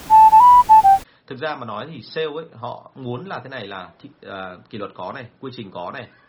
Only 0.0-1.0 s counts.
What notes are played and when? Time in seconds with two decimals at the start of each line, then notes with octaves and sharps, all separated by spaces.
0.10 A5
0.32 A5
0.40 B5
0.69 A5
0.84 G5